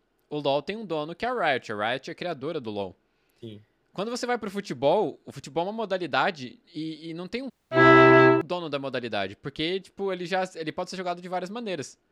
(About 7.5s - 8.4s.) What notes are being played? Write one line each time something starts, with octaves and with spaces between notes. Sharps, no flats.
C3 E4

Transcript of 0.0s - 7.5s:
O LoL tem um dono que é a Riot. A Riot é a criadora do LoL. Sim. Quando você vai pro futebol, o futebol é uma modalidade e, e, não tem um